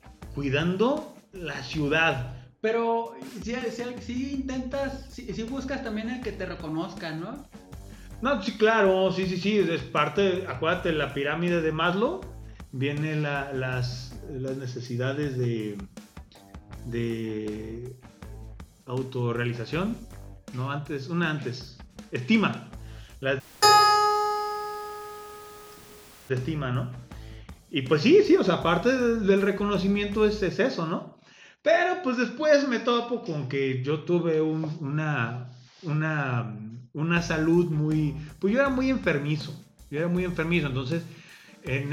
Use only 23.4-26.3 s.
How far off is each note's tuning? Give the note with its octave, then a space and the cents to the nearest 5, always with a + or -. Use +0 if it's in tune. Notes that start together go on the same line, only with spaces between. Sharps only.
G#4 +10